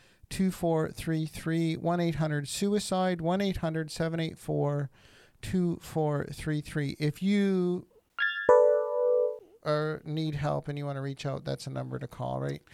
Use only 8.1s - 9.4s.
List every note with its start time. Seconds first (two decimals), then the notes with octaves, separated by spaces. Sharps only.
8.19 F6 G#6 A6
8.49 A4 B4 D5